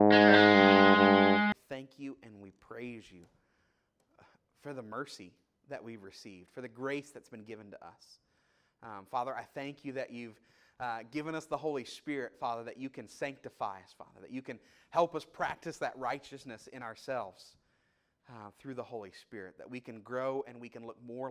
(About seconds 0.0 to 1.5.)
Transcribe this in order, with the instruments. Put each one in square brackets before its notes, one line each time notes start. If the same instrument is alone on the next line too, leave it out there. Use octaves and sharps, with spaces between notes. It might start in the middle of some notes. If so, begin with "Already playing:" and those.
Already playing: [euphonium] G#2
[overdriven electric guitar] G#3
G3
G#3
[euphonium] G2
G2